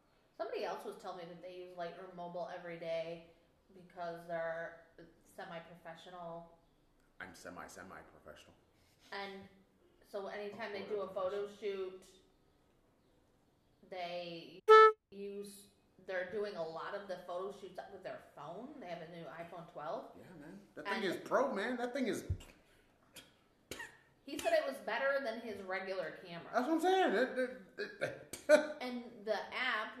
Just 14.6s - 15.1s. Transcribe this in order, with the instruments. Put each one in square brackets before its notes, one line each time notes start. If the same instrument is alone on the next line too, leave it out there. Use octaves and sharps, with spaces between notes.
[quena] A4